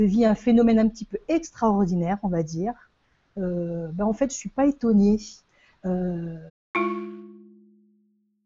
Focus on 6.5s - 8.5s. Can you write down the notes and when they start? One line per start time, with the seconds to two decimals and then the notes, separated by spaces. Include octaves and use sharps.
6.75 G#3 E4 F4